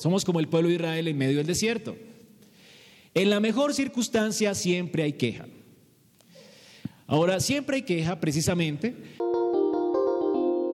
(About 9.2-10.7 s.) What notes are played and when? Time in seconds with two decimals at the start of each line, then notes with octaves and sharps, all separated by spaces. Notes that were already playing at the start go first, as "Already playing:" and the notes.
Already playing: F4 A#4
9.34 F4 A#4
9.53 D#4 G4
9.73 F4 A#4
9.94 G4 C5
10.07 F4 A#4
10.21 D#4 G4
10.34 C4 F4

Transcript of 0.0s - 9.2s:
Somos como el pueblo de Israel en medio del desierto. En la mejor circunstancia siempre hay queja. Ahora, siempre hay queja precisamente